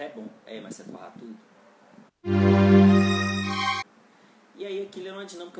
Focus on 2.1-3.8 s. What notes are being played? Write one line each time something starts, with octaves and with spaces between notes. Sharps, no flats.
G2 G3 F4
D#6 A#6
G5 C6 C#6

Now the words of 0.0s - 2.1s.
é bom. É, mas você torrar tudo.